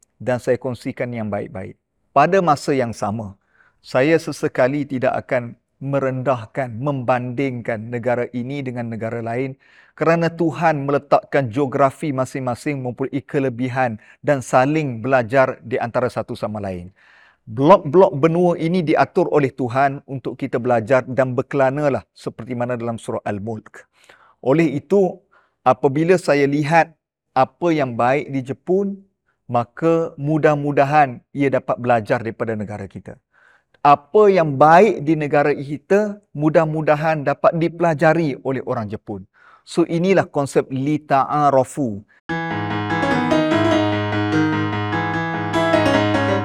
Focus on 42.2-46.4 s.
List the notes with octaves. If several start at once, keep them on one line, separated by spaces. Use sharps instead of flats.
E3
G#2
G#2
E3
C#4
D#3 B3
D#3 D#4
G#2 E4
E4
G#2 D#4
G#2
G#2
D#3
G#2
G#2
E3
E3
G#2
E3 E4
G#2 D#4
C#4
G#2 D#4
G#2 C#4
G3